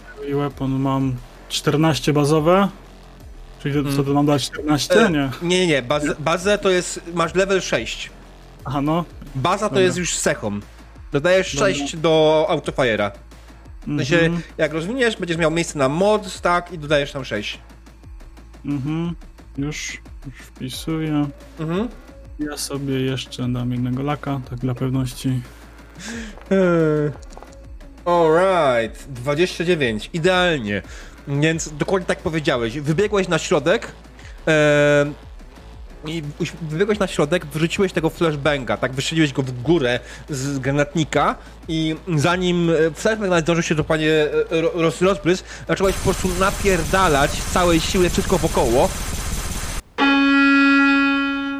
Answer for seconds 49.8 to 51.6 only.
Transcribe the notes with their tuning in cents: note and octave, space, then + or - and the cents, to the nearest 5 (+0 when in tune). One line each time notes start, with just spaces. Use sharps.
C#4 +0